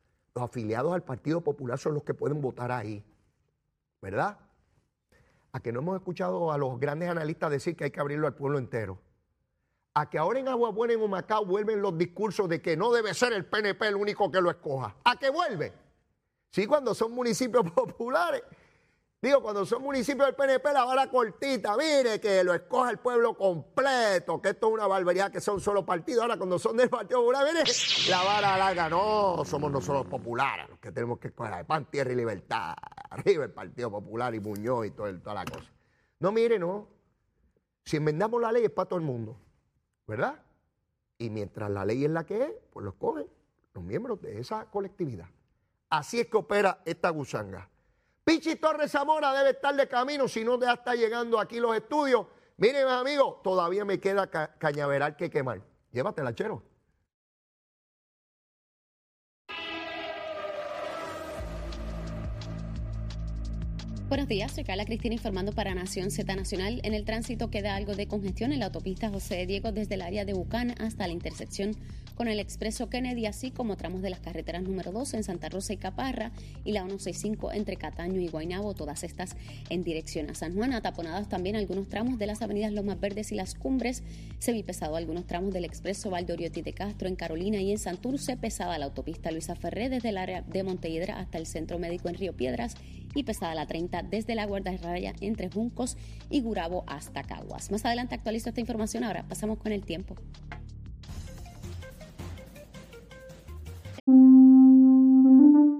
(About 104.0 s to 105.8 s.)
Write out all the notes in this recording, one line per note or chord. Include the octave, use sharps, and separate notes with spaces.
C4
C4
D4
D4